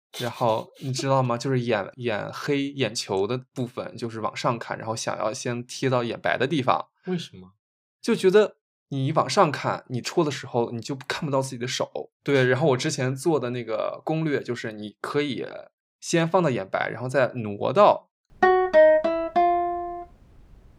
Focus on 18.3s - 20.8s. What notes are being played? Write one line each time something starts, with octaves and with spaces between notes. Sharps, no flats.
F#4
D#4
E4
F4